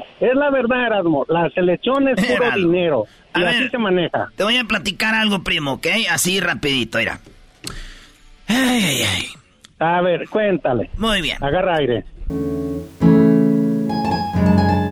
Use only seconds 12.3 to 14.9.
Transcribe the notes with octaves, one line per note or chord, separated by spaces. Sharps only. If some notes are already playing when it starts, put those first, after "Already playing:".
Already playing: E2 D3 A3 C#4
C#3 E3 A3 C#4
G#5
A5
G#5
F#2 C#3 G#3 D4
A5
G#5
A5